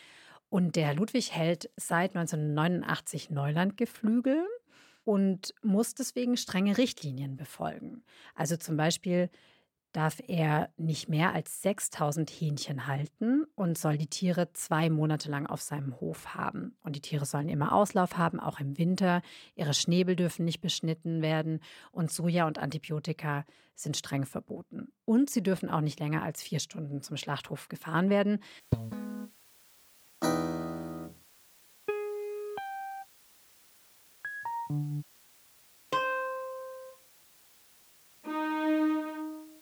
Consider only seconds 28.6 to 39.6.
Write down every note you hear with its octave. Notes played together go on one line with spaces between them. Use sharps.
A2
G#3 B3
E2 D#4 B4 G5
G#4
G5
G#6
A#5
D3
C5
D#4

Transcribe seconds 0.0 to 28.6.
Und der Ludwig hält seit 1989 Neulandgeflügel und muss deswegen strenge Richtlinien befolgen. Also zum Beispiel darf er nicht mehr als 6000 Hähnchen halten und soll die Tiere zwei Monate lang auf seinem Hof haben. Und die Tiere sollen immer Auslauf haben, auch im Winter. Ihre Schnäbel dürfen nicht beschnitten werden und Soja und Antibiotika sind streng verboten. Und sie dürfen auch nicht länger als vier Stunden zum Schlachthof gefahren werden,